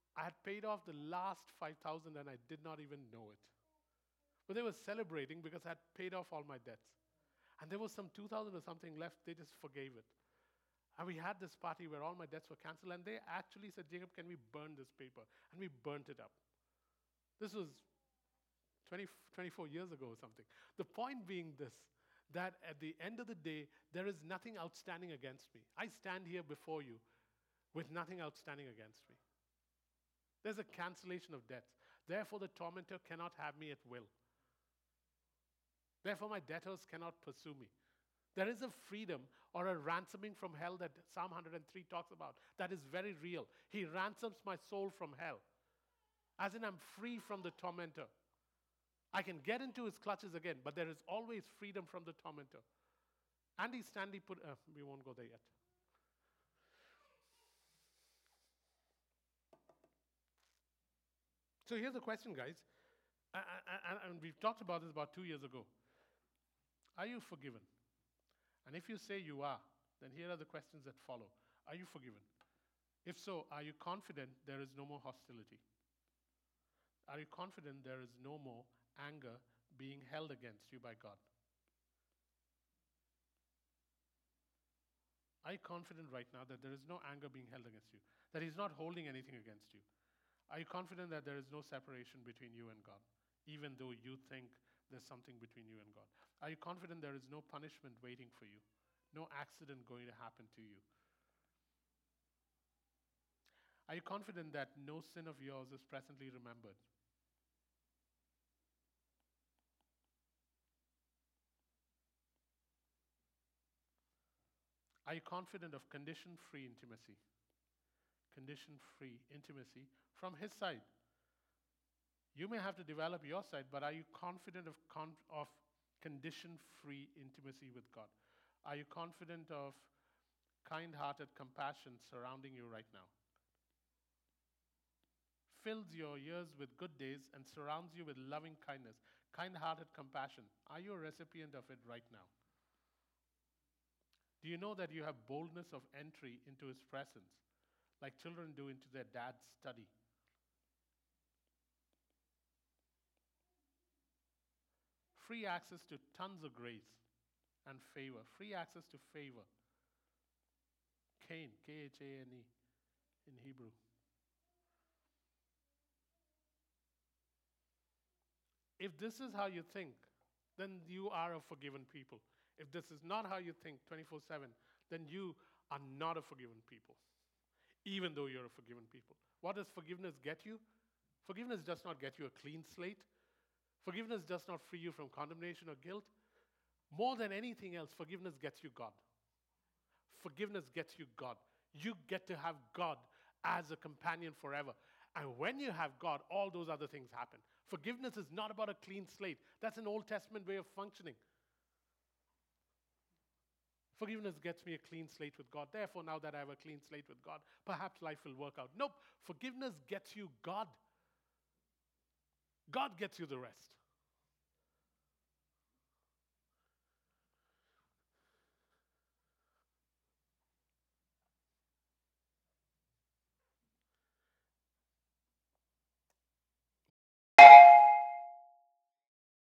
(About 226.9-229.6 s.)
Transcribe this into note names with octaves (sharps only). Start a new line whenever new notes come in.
F5 G#5 C7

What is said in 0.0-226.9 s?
I had paid off the last 5,000 and I did not even know it. But they were celebrating because I had paid off all my debts. And there was some 2,000 or something left. They just forgave it. And we had this party where all my debts were canceled. And they actually said, Jacob, can we burn this paper? And we burnt it up. This was 20, 24 years ago or something. The point being this that at the end of the day, there is nothing outstanding against me. I stand here before you with nothing outstanding against me. There's a cancellation of debts. Therefore, the tormentor cannot have me at will. Therefore, my debtors cannot pursue me. There is a freedom or a ransoming from hell that Psalm 103 talks about. That is very real. He ransoms my soul from hell. As in, I'm free from the tormentor. I can get into his clutches again, but there is always freedom from the tormentor. Andy Stanley put, uh, we won't go there yet. So here's the question, guys. And we've talked about this about two years ago. Are you forgiven? And if you say you are, then here are the questions that follow Are you forgiven? If so, are you confident there is no more hostility? Are you confident there is no more anger being held against you by God? Are you confident right now that there is no anger being held against you? That He's not holding anything against you? Are you confident that there is no separation between you and God, even though you think there's something between you and God? Are you confident there is no punishment waiting for you? No accident going to happen to you? Are you confident that no sin of yours is presently remembered? Are you confident of condition free intimacy? Condition free intimacy from His side. You may have to develop your side, but are you confident of, con- of condition free intimacy with God? Are you confident of kind hearted compassion surrounding you right now? Fills your years with good days and surrounds you with loving kindness, kind hearted compassion. Are you a recipient of it right now? Do you know that you have boldness of entry into His presence, like children do into their dad's study? Free access to tons of grace and favor, free access to favor. Kane, K H A N E in Hebrew. If this is how you think, then you are a forgiven people. If this is not how you think 24 7, then you are not a forgiven people, even though you're a forgiven people. What does forgiveness get you? Forgiveness does not get you a clean slate. Forgiveness does not free you from condemnation or guilt. More than anything else, forgiveness gets you God. Forgiveness gets you God. You get to have God as a companion forever. And when you have God, all those other things happen. Forgiveness is not about a clean slate. That's an Old Testament way of functioning. Forgiveness gets me a clean slate with God. Therefore, now that I have a clean slate with God, perhaps life will work out. Nope. Forgiveness gets you God. God gets you the rest.